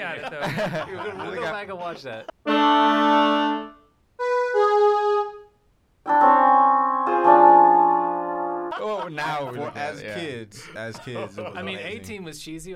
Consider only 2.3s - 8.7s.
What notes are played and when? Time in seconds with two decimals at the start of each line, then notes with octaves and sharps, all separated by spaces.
2.47 A3 D4
4.19 B4
4.54 G#4
6.06 D4 E4 G5
6.21 C4 C#4 C#5
7.06 F4 G#4 C5
7.24 F3 C#4 D4 D5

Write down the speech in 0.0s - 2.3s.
at it though. we'll go back and watch that.